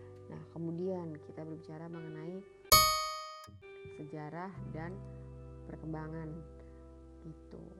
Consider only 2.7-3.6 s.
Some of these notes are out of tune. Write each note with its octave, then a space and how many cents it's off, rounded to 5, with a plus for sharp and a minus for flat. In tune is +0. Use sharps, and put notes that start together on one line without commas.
D#5 +0 C#6 +5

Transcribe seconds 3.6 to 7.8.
sejarah dan perkembangan gitu.